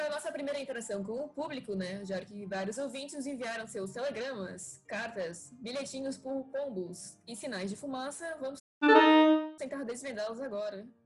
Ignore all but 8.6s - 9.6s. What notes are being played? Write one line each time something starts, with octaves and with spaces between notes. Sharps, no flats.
D4
A4
D#4